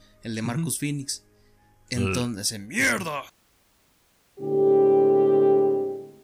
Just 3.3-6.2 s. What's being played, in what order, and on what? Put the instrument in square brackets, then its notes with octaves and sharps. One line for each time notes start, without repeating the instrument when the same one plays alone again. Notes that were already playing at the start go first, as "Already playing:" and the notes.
[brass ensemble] A2 D3 G3 G#3 C4 G4